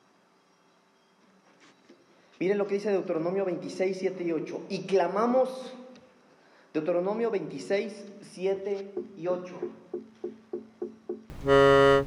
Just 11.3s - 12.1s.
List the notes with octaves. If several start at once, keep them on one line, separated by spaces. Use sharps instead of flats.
C#3